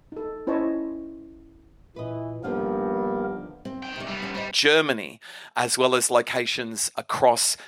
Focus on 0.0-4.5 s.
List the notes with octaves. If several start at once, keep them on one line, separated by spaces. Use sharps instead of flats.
D#4 A4
C#4 E4 C5 C#5 D#5 A5
A#2 E3 B4 D#5
G2 D3 D#3 F3 A#3 B3 A#4
C4
D#3 G5
C3 D5
G3 B3
C#4 D4
G3 C5 D#5